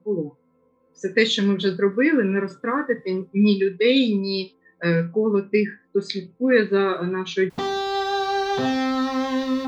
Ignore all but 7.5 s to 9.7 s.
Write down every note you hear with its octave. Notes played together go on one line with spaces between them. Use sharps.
G4
C4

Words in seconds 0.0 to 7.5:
було все те, що ми вже зробили, не розтратити ні людей, ні е, коло тих, хто слідкує за нашою